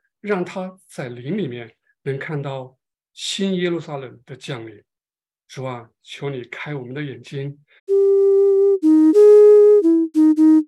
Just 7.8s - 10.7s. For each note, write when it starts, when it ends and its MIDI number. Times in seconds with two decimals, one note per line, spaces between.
7.89 8.75 67
8.82 9.13 63
9.14 9.81 68
9.83 10.03 64
10.15 10.31 63
10.37 10.58 63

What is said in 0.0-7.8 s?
让他在灵里面能看到新耶路撒冷的降临。主啊，求你开我们的眼睛，